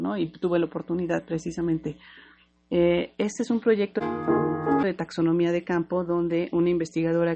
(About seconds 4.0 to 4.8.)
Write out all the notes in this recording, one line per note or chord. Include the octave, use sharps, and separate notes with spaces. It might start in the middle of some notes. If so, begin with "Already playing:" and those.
Already playing: D#3 A#3 F4 G#4
D#3 A#3 F4 G#4
C#4 G#4